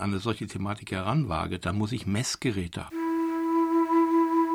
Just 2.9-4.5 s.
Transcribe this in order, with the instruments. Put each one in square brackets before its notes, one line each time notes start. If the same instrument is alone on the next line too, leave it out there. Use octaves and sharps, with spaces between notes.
[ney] E4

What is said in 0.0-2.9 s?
eine solche Thematik heranwage, dann muss ich Messgeräte